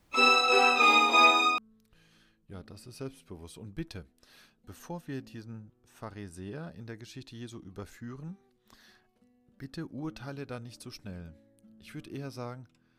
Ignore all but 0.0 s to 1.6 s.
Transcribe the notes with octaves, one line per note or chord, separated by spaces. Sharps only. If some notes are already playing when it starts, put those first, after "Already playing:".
B3 G4 E6
B3 G4 E6
A#3 D#4 G#4 D#6
B3 E4 G#4 D#6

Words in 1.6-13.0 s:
Ja, das ist selbstbewusst. Und bitte, bevor wir diesen Pharisäer in der Geschichte Jesu überführen, bitte urteile da nicht so schnell. Ich würde eher sagen,